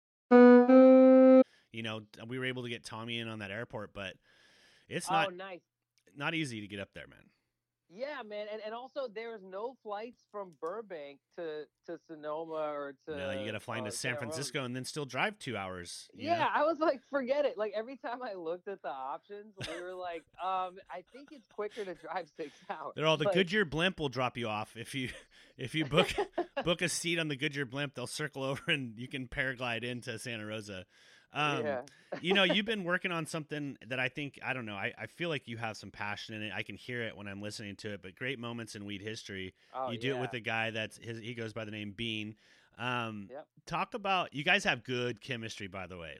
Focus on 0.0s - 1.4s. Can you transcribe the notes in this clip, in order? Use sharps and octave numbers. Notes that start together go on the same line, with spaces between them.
B3
C4